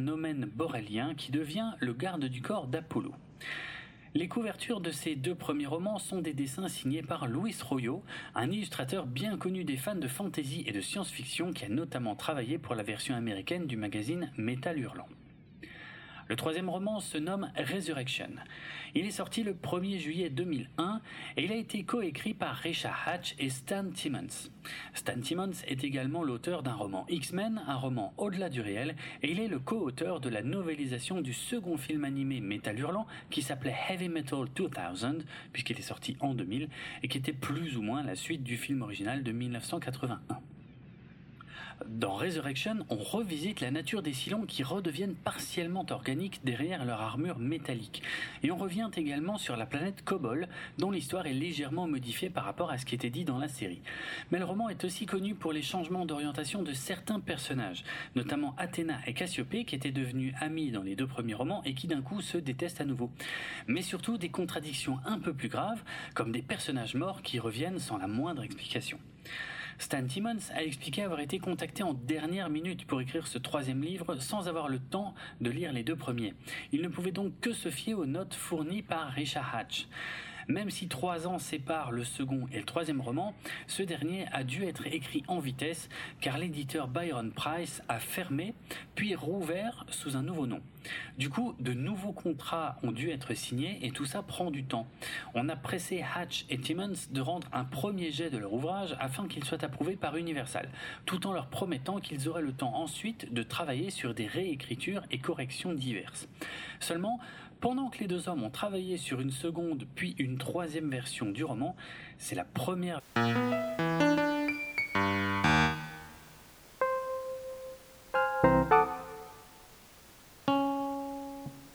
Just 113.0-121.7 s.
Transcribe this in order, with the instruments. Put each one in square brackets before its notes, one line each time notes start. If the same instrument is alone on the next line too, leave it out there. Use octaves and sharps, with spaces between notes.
[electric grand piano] A#2
B3
E5
E3
D4
D4
D7
C#7
G2
D#2
[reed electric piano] C5
C5 G#5 F6
C2 E3 C4 C5 A#5
A4 F#5 A5 D6 D#6
[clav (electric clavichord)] C#4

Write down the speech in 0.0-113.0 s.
nomen borélien qui devient le garde du corps d'Apollo. Les couvertures de ces deux premiers romans sont des dessins signés par Louis Royo, un illustrateur bien connu des fans de fantasy et de science-fiction qui a notamment travaillé pour la version américaine du magazine Metal Hurlant. Le troisième roman se nomme Resurrection. Il est sorti le 1er juillet 2001 et il a été coécrit par Richard Hatch et Stan Timmons. Stan Timmons est également l'auteur d'un roman X-Men, un roman au-delà du réel, et il est le co-auteur de la novélisation du second film animé Metal Hurlant qui s'appelait Heavy Metal 2000 puisqu'il est sorti en 2000 et qui était plus ou moins la suite du film original de 1981. Dans Resurrection, on revisite la nature des Cylons qui redeviennent partiellement organiques derrière leur armure métallique. Et on revient également sur la planète Kobol, dont l'histoire est légèrement modifiée par rapport à ce qui était dit dans la série. Mais le roman est aussi connu pour les changements d'orientation de certains personnages, notamment Athéna et Cassiopée qui étaient devenus amis dans les deux premiers romans et qui d'un coup se détestent à nouveau. Mais surtout des contradictions un peu plus graves, comme des personnages morts qui reviennent sans la moindre explication. Stan Timmons a expliqué avoir été contacté en dernière minute pour écrire ce troisième livre sans avoir le temps de lire les deux premiers. Il ne pouvait donc que se fier aux notes fournies par Richard Hatch. Même si trois ans séparent le second et le troisième roman, ce dernier a dû être écrit en vitesse car l'éditeur Byron Price a fermé puis rouvert sous un nouveau nom. Du coup, de nouveaux contrats ont dû être signés et tout ça prend du temps. On a pressé Hatch et Timmons de rendre un premier jet de leur ouvrage afin qu'il soit approuvé par Universal, tout en leur promettant qu'ils auraient le temps ensuite de travailler sur des réécritures et corrections diverses. Seulement, pendant que les deux hommes ont travaillé sur une seconde puis une troisième version du roman, c'est la première